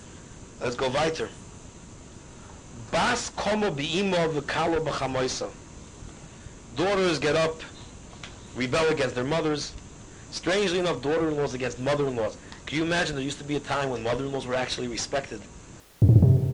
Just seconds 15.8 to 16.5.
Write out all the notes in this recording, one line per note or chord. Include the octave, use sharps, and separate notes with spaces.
F#2
G#2
F#2
C3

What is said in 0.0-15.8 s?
Let's go weiter. Bas komo bi'imo v'kalo b'chamoisa. Daughters get up, rebel against their mothers. Strangely enough, daughter-in-laws against mother-in-laws. Can you imagine there used to be a time when mother-in-laws were actually respected?